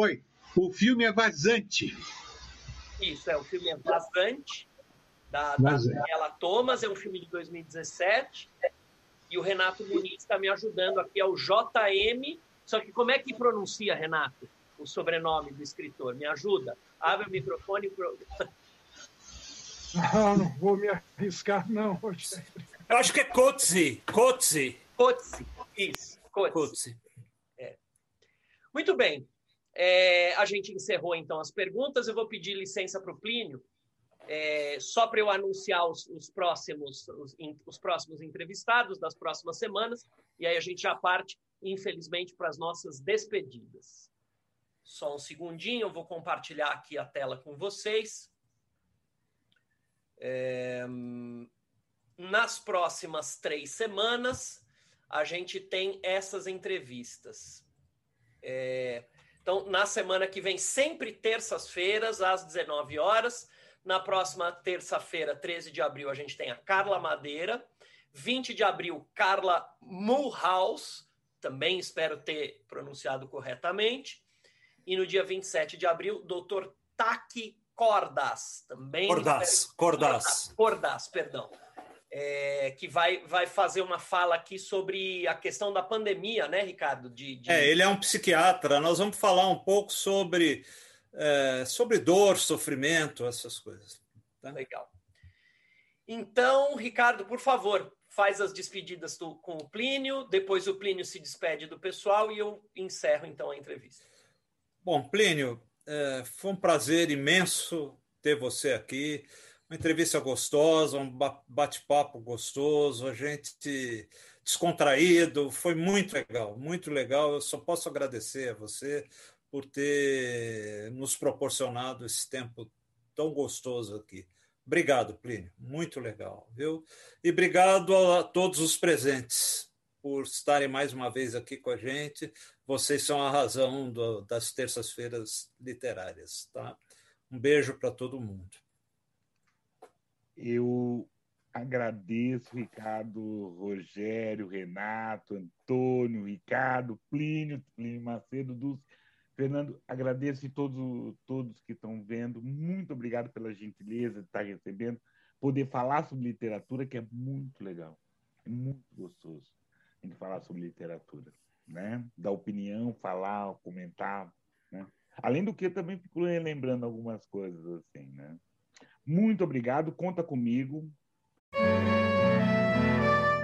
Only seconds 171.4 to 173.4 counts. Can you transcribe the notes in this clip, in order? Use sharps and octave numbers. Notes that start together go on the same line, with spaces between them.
G2 F#3 A3 C#5
C#5
B2 F#3 A3
E5
E2 B2 A3
D5